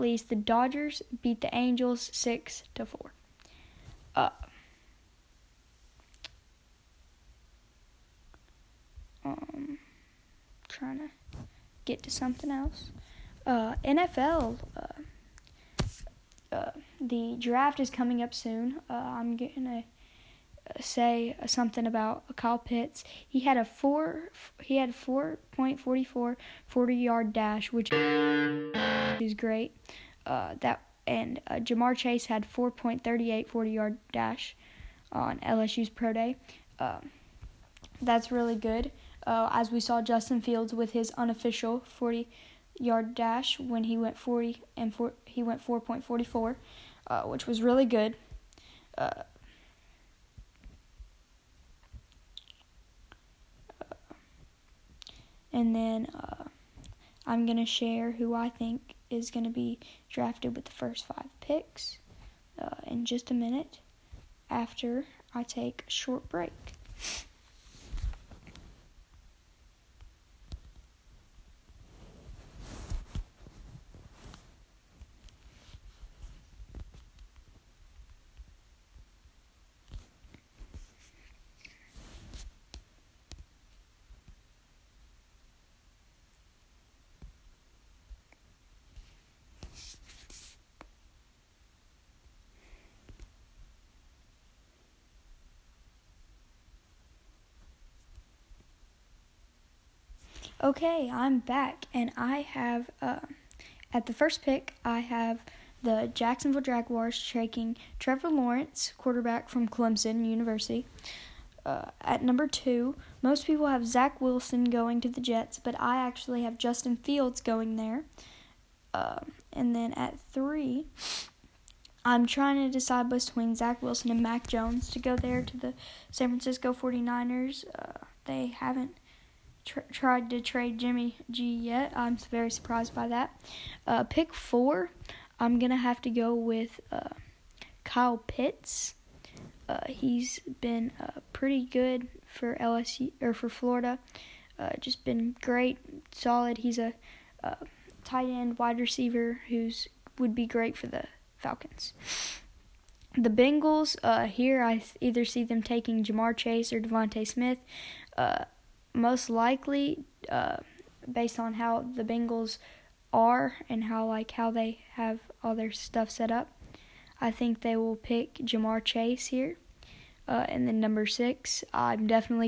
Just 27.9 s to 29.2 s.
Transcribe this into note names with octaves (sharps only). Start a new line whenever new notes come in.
D3 D4 A#4
A3 C5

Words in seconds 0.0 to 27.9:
least, the Dodgers beat the Angels six to four. Uh, um trying to get to something else. Uh, NFL, uh, uh, the draft is coming up soon. Uh, I'm gonna say something about Kyle Pitts. He had a four. He had four point forty four 40 yard dash, which